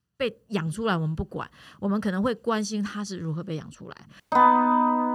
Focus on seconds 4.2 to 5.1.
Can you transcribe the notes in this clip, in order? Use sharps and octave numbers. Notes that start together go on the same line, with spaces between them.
B3 D#4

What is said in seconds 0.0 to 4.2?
被养出来，我们不管，我们可能会关心它是如何被养出来。